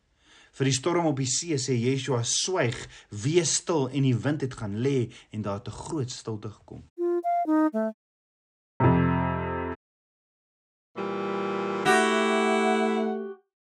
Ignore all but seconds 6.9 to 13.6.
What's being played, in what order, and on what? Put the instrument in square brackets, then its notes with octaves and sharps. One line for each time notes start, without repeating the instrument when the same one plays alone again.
[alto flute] F4
F5
D#4
A3
[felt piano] F2 C3
[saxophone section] A#2 E3 G3
[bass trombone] A3 [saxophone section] E4 F#5 [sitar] F#4 G4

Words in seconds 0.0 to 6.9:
Vir die storm op die see sê Yeshua swyg, wees stil en die wind het gaan lê en daar het 'n groot stilte gekom.